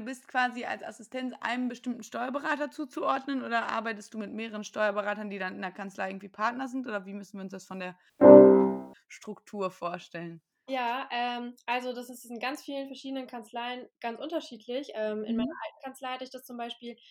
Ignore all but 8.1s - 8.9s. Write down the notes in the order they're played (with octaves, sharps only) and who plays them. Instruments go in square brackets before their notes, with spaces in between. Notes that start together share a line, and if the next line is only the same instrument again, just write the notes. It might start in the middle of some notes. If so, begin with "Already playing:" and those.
[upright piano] C2 C3 G3 C4 [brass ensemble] D4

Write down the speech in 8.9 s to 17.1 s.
Struktur vorstellen? Ja, ähm, also das ist in ganz vielen verschiedenen Kanzleien ganz unterschiedlich. Ähm, in meiner Mhm. alten Kanzlei hatte ich das zum Beispiel,